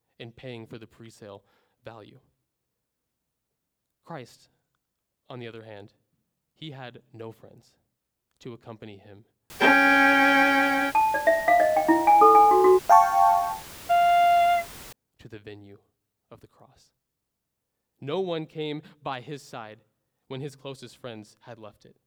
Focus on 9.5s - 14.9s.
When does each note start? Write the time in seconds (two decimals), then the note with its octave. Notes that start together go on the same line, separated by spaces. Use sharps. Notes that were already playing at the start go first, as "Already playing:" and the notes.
9.61 C#4 G5
10.95 A5
11.14 D5
11.27 E5
11.48 F5
11.60 D#5
11.76 G5
11.88 E4
12.07 G#5
12.21 A4
12.35 G#5
12.51 F#4
12.64 F#4
12.89 F5 G5 A5 C#6
13.90 F5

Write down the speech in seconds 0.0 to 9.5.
in paying for the pre sale value. Christ, on the other hand, he had no friends to accompany him